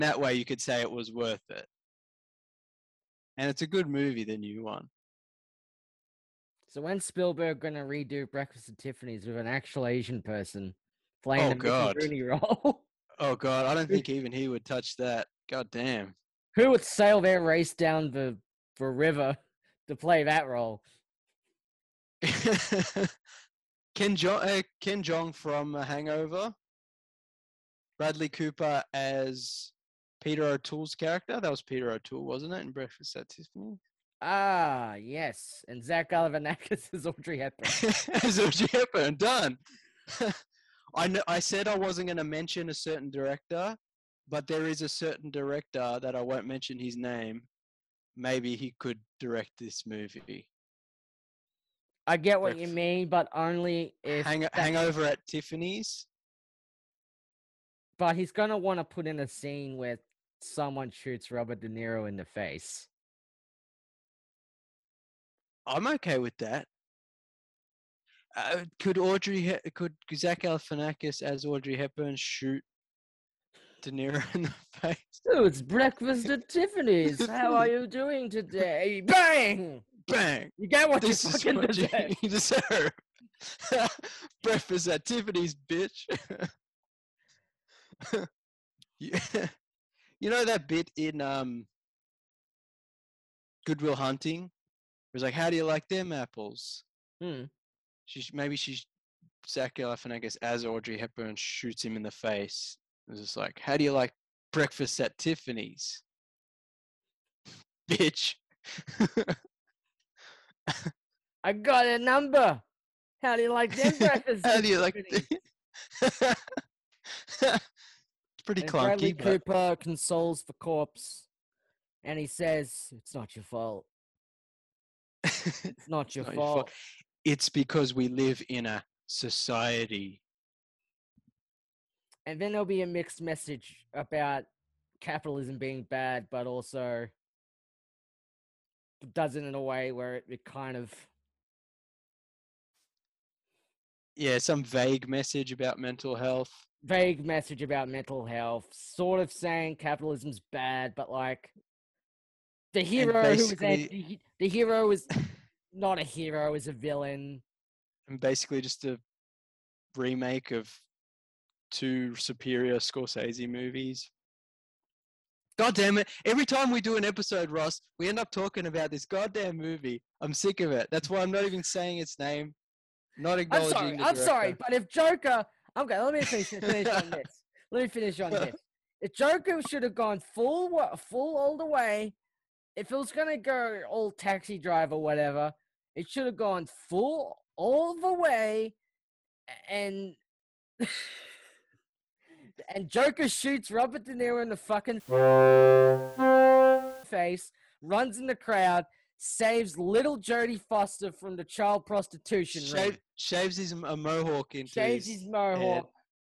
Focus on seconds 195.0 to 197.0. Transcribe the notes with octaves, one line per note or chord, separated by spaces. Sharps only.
C3
C4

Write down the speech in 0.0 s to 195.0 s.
that way you could say it was worth it. And it's a good movie, the new one. So when's Spielberg gonna redo Breakfast at Tiffany's with an actual Asian person playing Oh, the Mickey. Rooney role? Oh god, I don't think even he would touch that. God damn. Who would sail their race down the, the river to play that role? Ken Jeong, uh, Ken Jeong from uh, Hangover. Bradley Cooper as Peter O'Toole's character. That was Peter O'Toole, wasn't it? In Breakfast at Tiffany. Ah, yes. And Zach Galifianakis is Audrey Hepburn. as Audrey Hepburn. Done. I know. I said I wasn't going to mention a certain director, but there is a certain director that I won't mention his name. Maybe he could direct this movie. I get what you mean, but only if. Hang, that- hangover at Tiffany's. But he's gonna want to put in a scene where someone shoots Robert De Niro in the face. I'm okay with that. Uh, could Audrey, could Zach Galifianakis as Audrey Hepburn shoot De Niro in the face? Oh, it's breakfast at Tiffany's. How are you doing today? Bang! Bang! You get what This you is fucking what deserve. you deserve. Breakfast at Tiffany's, bitch. you, you know that bit in um Good Will Hunting? It was like, "How do you like them apples?" Hmm. She sh- maybe she's Zach Galifianakis as Audrey Hepburn shoots him in the face. It's just like, "How do you like breakfast at Tiffany's?" Bitch. I got a number. How do you like them breakfast? How do you like? It's pretty And Bradley clunky, but Cooper consoles the corpse, and he says, "It's not your fault. It's not your not your fault." fault. it's because we live in a society. And then there'll be a mixed message about capitalism being bad, but also does it in a way where it, it kind of Yeah, some vague message about mental health. vague message about mental health, sort of saying capitalism's bad, but like the hero who was anti- the hero is not a hero, is a villain. and basically just a remake of two superior Scorsese movies. God damn it. Every time we do an episode, Ross, we end up talking about this goddamn movie. I'm sick of it. That's why I'm not even saying its name. Not I'm acknowledging sorry, the I'm sorry, but if Joker, okay, let me finish, finish on this. Let me finish on this. If Joker should have gone full, full all the way, if it was gonna go all taxi driver, whatever, it should have gone full all the way, and and Joker shoots Robert De Niro in the fucking